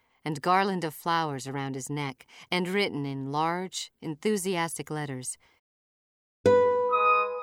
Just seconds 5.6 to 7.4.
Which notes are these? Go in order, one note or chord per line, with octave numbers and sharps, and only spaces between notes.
B4
G#3 D#6